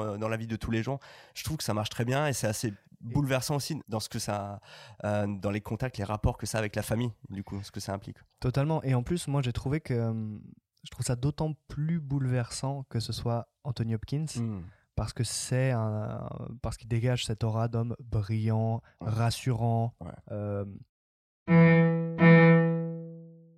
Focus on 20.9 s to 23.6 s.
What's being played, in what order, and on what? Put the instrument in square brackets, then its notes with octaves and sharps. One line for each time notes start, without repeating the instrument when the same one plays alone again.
[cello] E3
E3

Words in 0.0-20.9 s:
euh, dans la vie de tous les jours je trouve que ça marche très bien et c'est assez bouleversant aussi dans ce que ça euh, dans les contacts les rapports que ça a avec la famille du coup ce que ça implique Totalement. Et en plus, moi, j'ai trouvé que je trouve ça d'autant plus bouleversant que ce soit Anthony Hopkins Mhm. Parce que c'est un parce qu'il dégage cette aura d'homme brillant, Ouais. rassurant, Ouais. euh,